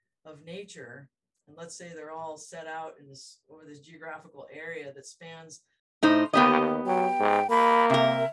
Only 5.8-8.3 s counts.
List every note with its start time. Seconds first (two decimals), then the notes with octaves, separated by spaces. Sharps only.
6.03 A2 D#4 C5
6.33 D#2 B3 G4 D#5
6.86 F#3 G5
7.20 G#2
7.50 A#3 B5
7.90 C3 A#4 E5